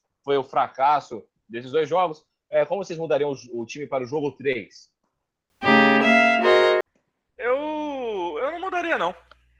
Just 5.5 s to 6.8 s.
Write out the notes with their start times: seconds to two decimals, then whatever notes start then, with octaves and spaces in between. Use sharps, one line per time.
5.64 C#3 A3 D#4 G4
6.02 A#3 E5 F5
6.41 F#4 G#4 A#4 C5 D#5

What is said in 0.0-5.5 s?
foi o fracasso desses dois jogos, é, como vocês mudariam o, o, time para o jogo 3?